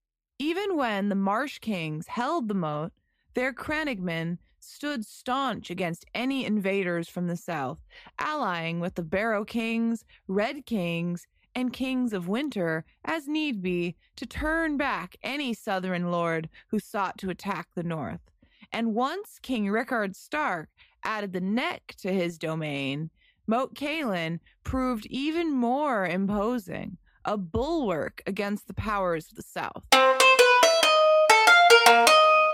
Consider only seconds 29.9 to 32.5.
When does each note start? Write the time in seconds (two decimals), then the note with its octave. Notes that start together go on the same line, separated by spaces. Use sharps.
29.92 C4
30.20 C5
30.39 B4
30.63 E5
30.83 D#5
31.30 A4
31.47 F5
31.70 A#4
31.86 A#3
32.07 D#5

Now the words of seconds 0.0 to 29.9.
Even when the Marsh Kings held the moat, their crannogmen stood staunch against any invaders from the south, allying with the Barrow Kings, Red Kings, and Kings of Winter, as need be, to turn back any southern lord who sought to attack the north. And once King Rickard Stark added the neck to his domain, Moat Cailin proved even more imposing, a bulwark against the powers of the South.